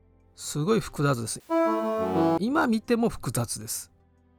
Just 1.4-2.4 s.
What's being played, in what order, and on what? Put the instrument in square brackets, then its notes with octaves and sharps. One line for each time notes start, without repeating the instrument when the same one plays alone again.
[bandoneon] E4
A3
A3
F#2
E3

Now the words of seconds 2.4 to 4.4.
今見ても複雑です。